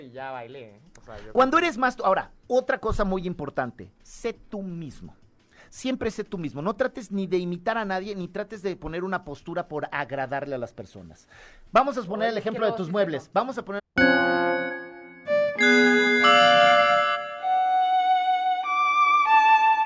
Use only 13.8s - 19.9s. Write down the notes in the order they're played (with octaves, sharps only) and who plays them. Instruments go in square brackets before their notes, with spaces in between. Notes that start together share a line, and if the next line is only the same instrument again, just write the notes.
[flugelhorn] F3 [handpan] C4 C#4 [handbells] F#6 [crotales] G#6 C#7
[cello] D5
[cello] B3 G#4 [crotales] F#6 G#6 C7
[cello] D5 F5 [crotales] D6 E6 F#7
[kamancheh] F#5
D6
A5